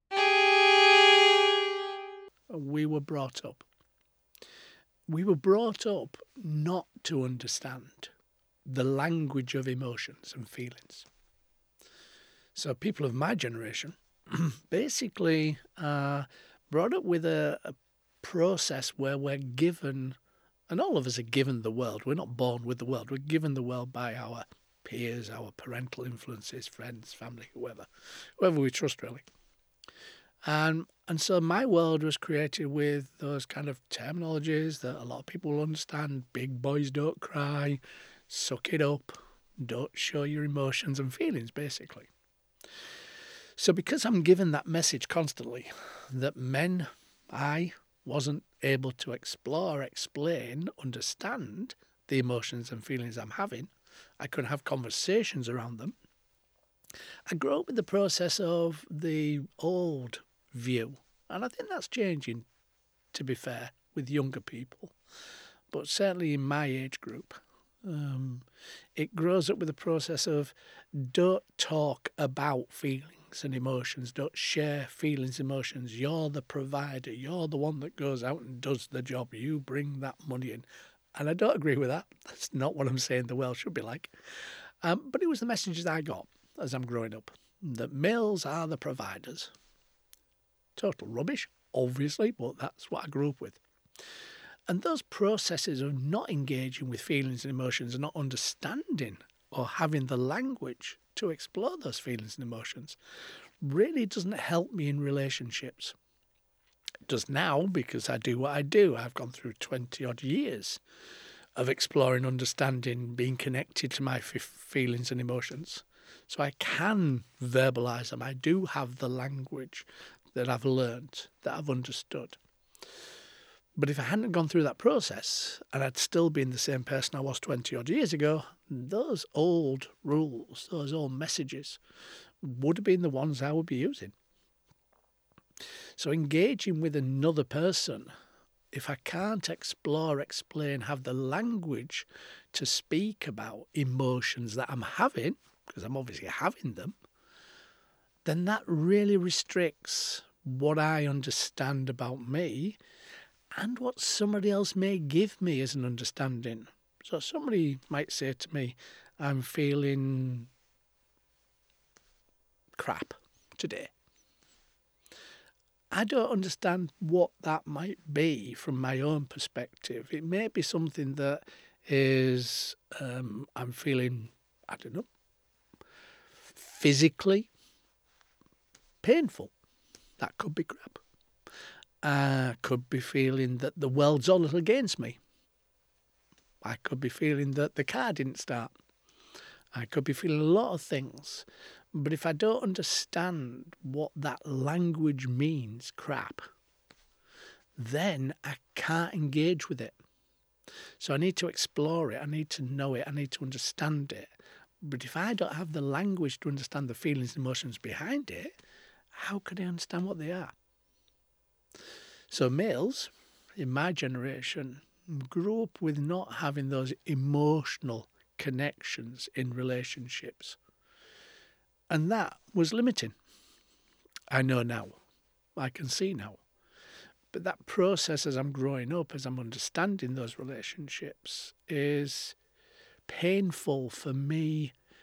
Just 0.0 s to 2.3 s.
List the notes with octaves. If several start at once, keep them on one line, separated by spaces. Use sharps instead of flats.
G4 G#4